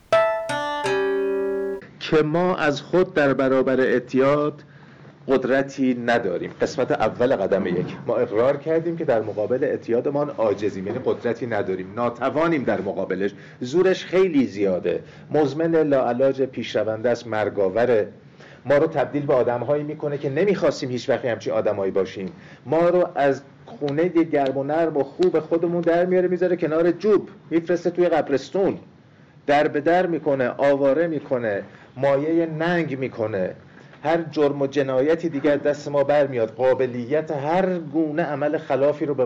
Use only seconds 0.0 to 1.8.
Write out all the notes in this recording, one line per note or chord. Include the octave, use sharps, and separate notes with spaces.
E5 A5
D4
G3 C#4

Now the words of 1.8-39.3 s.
که ما از خود در برابر اعتیاد قدرتی نداریم. قسمت اول قدم یک. ما اقرار کردیم که در مقابل اعتیادمان عاجزیم یعنی قدرتی نداریم. ناتوانیم در مقابلش. زورش خیلی زیاده. مزمن لاعلاج پیشرونده است مرگاوره. ما رو تبدیل به آدمهایی می‌کنه که نمی‌خواستیم هیچ وقتی همچین آدمایی باشیم. ما رو از خونه گرم و نرم و خوب خودمون در میاره می‌ذاره کنار جوب. میفرسته توی قبرستون. در به در می‌کنه آواره می‌کنه مایه ننگ می‌کنه. هر جرم و جنایتی دیگر دست ما برمیاد قابلیت هر گونه عمل خلافی رو به